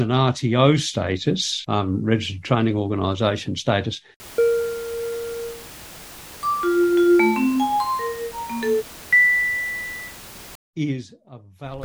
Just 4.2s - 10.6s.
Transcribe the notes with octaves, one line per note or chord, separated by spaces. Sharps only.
A#4
D6
F4
F4
A3
C4
G#5
C6
A#4
A#5
A#3
A4
B6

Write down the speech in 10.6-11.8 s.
is a valid.